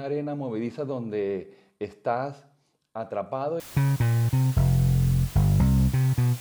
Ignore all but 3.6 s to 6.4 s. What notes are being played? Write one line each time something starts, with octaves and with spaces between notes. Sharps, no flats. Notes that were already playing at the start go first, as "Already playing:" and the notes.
C#3
A#2
C3
F1
G1
C2
C3
B2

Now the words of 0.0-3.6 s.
arena movediza donde estás atrapado